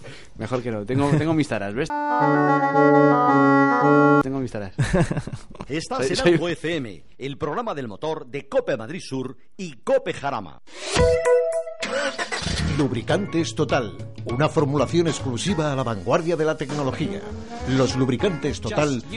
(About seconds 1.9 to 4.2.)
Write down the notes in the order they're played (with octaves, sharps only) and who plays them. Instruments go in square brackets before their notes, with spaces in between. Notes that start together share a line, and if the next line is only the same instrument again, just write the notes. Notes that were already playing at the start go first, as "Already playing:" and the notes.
Already playing: [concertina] D4
B3
[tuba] D3 [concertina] C#4
[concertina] F#4
C#4
C#4
[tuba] D3 [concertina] C#4
[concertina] C#4
B3
[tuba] C#3 [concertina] C#4
[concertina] B3
[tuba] D3 [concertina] C#4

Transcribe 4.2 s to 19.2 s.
Tengo mis taras. Soy- en soy- Algo FM, el programa del motor de Cope Madrid Sur y Cope Jarama. Lubricantes Total, una formulación exclusiva a la vanguardia de la tecnología. Los lubricantes Total